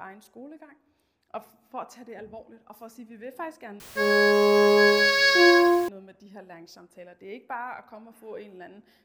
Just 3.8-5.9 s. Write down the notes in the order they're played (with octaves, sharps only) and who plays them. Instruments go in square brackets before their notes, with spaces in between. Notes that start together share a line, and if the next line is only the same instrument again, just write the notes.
[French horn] G#3 [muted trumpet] C#5
[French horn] F4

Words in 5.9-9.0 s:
noget med de her læringssamtaler. Det er ikke bare at komme og få en eller anden